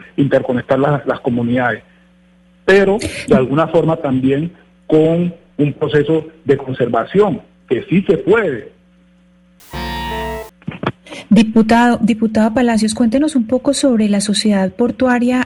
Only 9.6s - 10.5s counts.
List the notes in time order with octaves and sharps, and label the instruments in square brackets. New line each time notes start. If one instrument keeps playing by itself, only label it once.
[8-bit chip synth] B1 D3 A#3 [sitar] F3 [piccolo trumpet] A#5
[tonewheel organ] A4 E5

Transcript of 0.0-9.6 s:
interconectar las, las comunidades, pero de alguna forma también con un proceso de conservación que sí se puede.